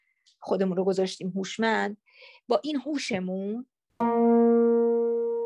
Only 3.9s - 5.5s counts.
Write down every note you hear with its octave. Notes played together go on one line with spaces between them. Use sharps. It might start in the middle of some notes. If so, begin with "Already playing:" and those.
A#3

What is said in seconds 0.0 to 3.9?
خودمون رو گذاشتیم هوشمند. با این هوشمون